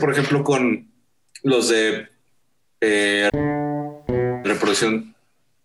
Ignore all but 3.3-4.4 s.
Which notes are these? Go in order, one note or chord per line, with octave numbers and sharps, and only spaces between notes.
D3
B2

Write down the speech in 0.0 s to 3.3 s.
por ejemplo, con los de eh,